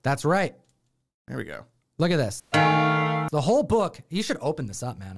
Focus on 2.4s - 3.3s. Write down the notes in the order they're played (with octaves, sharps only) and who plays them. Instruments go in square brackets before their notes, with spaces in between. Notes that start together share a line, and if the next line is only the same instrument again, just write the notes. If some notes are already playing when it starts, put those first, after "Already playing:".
[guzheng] D#3 [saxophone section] A3 [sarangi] F5 [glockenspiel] G#5 F6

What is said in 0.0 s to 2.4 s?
That's right. There we go. Look at this.